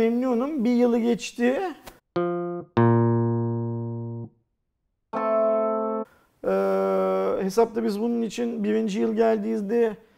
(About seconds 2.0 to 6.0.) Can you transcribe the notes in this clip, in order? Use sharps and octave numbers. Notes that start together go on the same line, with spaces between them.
F3
A#2
A3 C4 A4